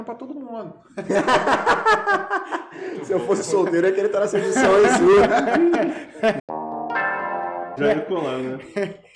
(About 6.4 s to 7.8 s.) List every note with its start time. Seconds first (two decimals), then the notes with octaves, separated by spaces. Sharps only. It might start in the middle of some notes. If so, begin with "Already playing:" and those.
6.49 D#2
6.72 D3
6.90 A#4
6.95 G3 A4 C5
7.20 F2
7.43 F2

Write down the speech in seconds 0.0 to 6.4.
pra todo mundo. Se eu fosse solteiro, eu ia querer estar nessa edição aí sua.